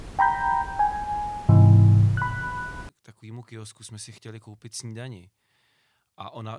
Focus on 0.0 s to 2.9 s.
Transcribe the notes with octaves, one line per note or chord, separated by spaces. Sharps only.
G5 A#5 B5 G6
G#5
G#2 C3 E3
B5 F#6